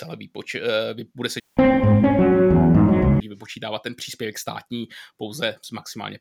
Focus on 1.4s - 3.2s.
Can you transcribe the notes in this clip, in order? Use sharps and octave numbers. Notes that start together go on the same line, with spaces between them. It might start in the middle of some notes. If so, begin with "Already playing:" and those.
C4
G#2
C#4
F#3
E2
G#2
F#3
C#2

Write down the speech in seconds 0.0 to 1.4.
ale vypoč- eh, bude se